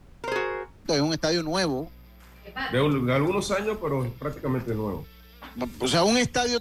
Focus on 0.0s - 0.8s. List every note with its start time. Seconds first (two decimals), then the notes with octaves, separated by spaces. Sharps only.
0.24 A#4
0.28 C5
0.32 G#4
0.36 F#4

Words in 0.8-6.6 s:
todavía es un estadio nuevo. De, de algunos años, pero es prácticamente nuevo. O sea, un estadio